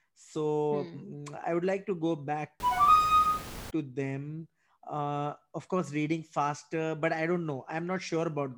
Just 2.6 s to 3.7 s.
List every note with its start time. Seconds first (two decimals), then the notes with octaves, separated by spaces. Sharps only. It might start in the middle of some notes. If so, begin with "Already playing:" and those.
2.62 B5
2.70 F#5
2.78 D6
2.86 D#6